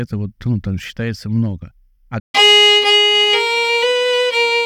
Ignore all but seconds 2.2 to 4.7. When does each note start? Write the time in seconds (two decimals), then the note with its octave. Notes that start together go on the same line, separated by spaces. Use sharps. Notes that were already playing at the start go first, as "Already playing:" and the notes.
2.34 G#4
2.84 G#4
3.33 A#4
3.83 B4
4.32 A#4